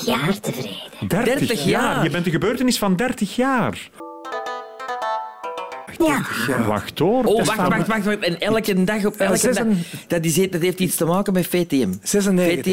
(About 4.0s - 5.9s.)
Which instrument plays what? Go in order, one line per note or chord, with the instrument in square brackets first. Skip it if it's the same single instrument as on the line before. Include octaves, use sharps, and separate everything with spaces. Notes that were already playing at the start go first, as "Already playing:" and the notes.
Already playing: [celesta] E4 B4 D5 A5 D6
[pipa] C4
[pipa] B3 [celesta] A4 E5 G5
[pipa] B3
C4
[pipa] B3 [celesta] B4 F#5 B5
[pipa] A3
[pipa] G3 [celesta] B4 E5 B5
[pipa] F#3
C3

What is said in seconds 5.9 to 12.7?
Ja, Wacht hoor. Oh, wacht, wacht, wacht, wacht. En elke dag op elke zes dag. en- Dat, is, dat heeft iets te maken met VTM. 96.